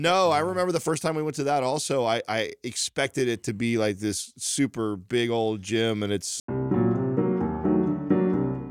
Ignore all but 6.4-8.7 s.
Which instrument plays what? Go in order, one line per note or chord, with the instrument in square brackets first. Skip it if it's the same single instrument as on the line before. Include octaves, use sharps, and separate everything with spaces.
[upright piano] C2
A#2 F#3
C3
F#3 A#3
D#2
D#3 F#3 A3
D3
F#3 A#3 D4
C2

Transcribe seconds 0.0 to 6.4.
No, I remember the first time we went to that. Also, I, I expected it to be like this super big old gym, and it's